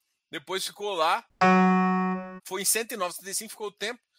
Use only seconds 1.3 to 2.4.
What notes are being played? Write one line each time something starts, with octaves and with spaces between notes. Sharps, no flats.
F#3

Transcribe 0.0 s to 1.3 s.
Depois ficou lá.